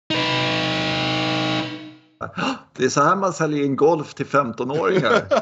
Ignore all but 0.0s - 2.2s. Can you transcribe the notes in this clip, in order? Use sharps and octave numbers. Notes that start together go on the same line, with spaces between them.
D#4 B4